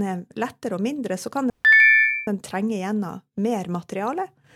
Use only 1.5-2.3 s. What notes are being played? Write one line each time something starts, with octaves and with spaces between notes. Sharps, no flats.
A6
C#7
D7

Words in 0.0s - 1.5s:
den er lettere og mindre, så kan